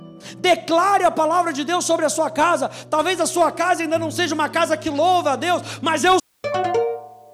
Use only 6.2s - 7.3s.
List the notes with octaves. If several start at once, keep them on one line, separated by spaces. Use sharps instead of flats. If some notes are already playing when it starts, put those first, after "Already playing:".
D5
F#4
F4
A#4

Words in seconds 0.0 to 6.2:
Declare a palavra de Deus sobre a sua casa. Talvez a sua casa ainda não seja uma casa que louva a Deus, mas eu